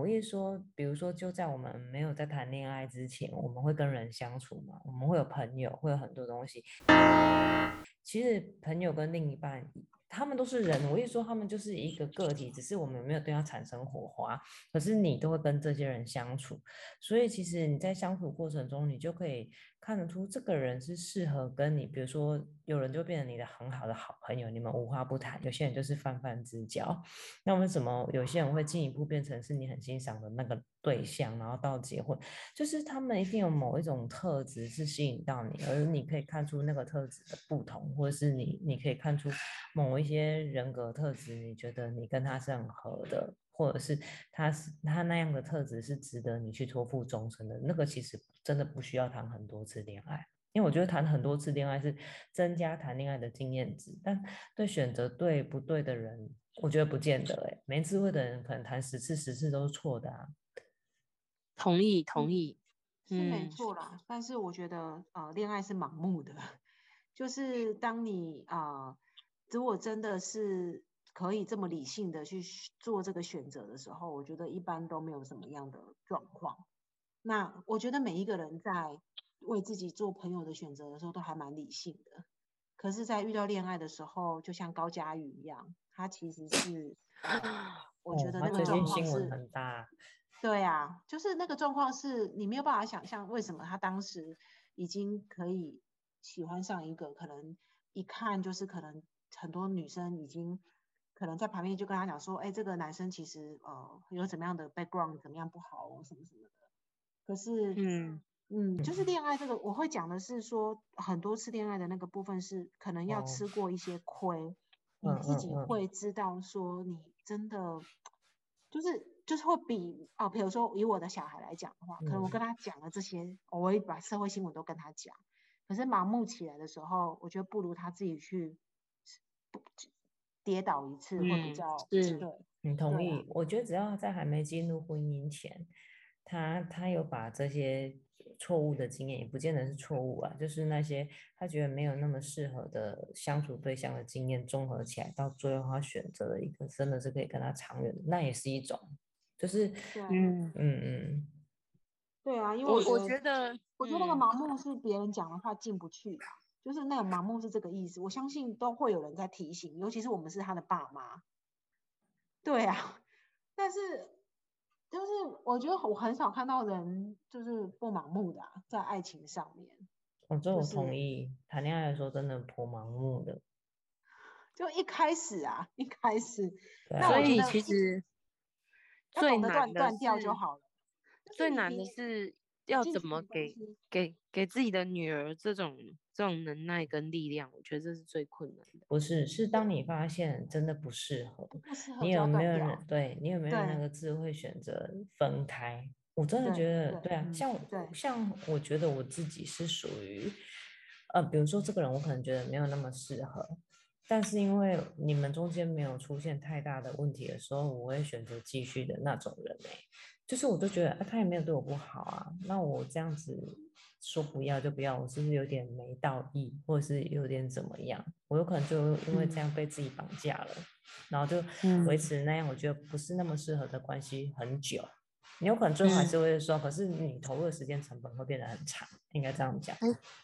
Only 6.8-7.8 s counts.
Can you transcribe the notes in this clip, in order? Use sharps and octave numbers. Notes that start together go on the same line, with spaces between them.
A#1 F2 D#4 A6